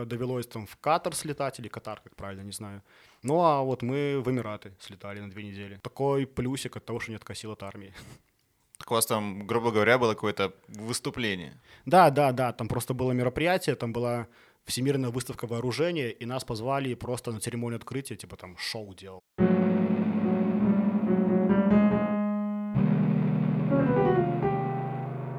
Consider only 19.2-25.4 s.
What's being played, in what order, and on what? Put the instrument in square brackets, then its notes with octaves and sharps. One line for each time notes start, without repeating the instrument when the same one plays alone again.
[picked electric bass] G#2 F3 A3 [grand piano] F#3
[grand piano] F#3
G#3
G3
F#3
F#3
G3
G#3
G#3
[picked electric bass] C3 D#3 G3 A#3
[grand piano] C#4
C4
B3
G4
F#4
F4
G4